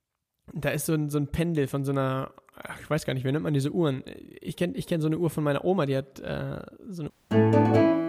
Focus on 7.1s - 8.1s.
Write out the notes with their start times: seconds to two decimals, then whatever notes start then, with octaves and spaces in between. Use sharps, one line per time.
7.31 A2 A3 C#4
7.53 B3 D4
7.65 F#4
7.74 E3 C#4 E4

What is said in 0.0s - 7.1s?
da ist so ein, so ein Pendel von so einer, ich weiß gar nicht, wie nennt man diese Uhren? Ich kenne ich kenn so eine Uhr von meiner Oma, die hat äh, so eine